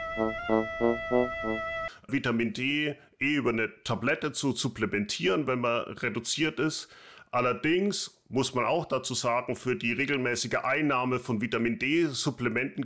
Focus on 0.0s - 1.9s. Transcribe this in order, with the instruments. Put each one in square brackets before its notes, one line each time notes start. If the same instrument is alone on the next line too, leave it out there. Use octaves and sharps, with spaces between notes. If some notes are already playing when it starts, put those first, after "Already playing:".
Already playing: [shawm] E5
[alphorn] A2
[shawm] F5
[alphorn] A2 [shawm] E5
[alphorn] A#2
B2
A2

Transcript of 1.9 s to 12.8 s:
Vitamin D eh über eine Tablette zu supplementieren, wenn man reduziert ist. Allerdings muss man auch dazu sagen, für die regelmäßige Einnahme von Vitamin D-Supplementen